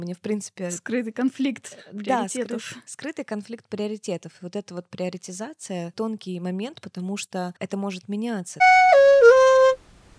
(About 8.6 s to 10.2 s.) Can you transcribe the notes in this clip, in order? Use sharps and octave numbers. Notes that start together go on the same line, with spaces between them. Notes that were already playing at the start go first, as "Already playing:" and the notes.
Already playing: F#5
C#5
A#4
C5